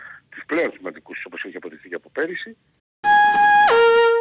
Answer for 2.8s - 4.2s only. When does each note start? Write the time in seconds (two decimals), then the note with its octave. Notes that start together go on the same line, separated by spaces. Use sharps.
3.06 G#5
3.38 G#5
3.71 A#4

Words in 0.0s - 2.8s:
τους πλέον σημαντικούς όπως έχει αποδειχθεί και από πέρυσι,